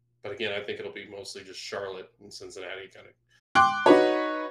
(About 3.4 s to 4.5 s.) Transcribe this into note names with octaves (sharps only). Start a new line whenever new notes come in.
G5 C6 D6 F#6
D#4 F#4 B4 C#5